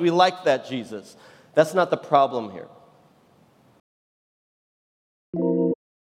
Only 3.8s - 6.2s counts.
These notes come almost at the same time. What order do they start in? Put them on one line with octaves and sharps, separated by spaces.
F3 E4 C4 A#4